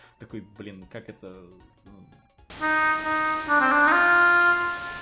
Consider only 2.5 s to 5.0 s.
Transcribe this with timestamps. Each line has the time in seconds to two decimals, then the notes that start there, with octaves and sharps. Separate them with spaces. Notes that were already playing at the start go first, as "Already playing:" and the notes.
2.62 D#4
3.05 D#4
3.49 D4
3.61 C4
3.72 D4
3.87 D#4
3.92 F4